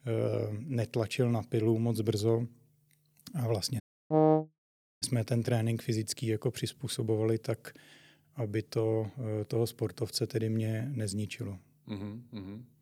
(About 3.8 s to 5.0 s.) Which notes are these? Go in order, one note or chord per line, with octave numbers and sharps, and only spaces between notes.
D#3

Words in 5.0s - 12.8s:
jsme ten trénink fyzický jako přizpůsobovali tak, aby to e, toho sportovce tedy mě nezničilo. Mm-hmm.